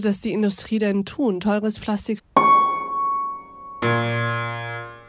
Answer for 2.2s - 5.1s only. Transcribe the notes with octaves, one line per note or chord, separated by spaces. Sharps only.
C#6
A#2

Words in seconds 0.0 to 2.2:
das die Industrie denn tun? Teures Plastik